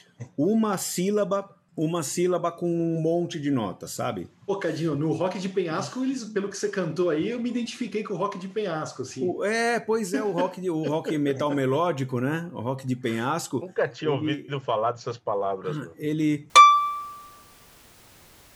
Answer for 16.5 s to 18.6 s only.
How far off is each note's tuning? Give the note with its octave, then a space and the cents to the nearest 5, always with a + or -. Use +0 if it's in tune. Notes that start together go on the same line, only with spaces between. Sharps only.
D6 -10